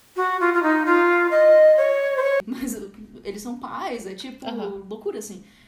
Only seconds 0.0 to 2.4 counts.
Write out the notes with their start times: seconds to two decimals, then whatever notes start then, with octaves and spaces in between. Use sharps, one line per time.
0.16 F#4
0.40 F4
0.54 F4
0.63 D#4
0.86 F4
1.31 D#5
1.77 C#5
2.17 C5
2.22 C#5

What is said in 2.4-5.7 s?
Mas eles são pais, é tipo Aham. loucura, assim.